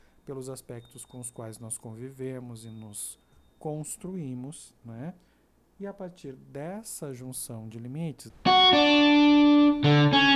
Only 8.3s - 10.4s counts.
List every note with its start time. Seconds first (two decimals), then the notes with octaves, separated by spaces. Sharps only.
8.47 F#4
8.73 D4
9.84 D3
10.13 C#4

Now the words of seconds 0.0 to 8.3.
pelos aspectos com os quais nós convivemos e nos construímos, né? E a partir dessa junção de limites,